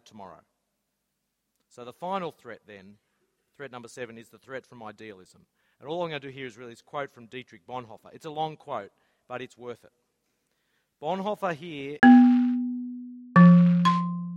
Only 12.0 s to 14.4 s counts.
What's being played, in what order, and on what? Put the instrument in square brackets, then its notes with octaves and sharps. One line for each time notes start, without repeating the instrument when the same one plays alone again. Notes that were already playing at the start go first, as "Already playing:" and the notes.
[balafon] B3
F3
C6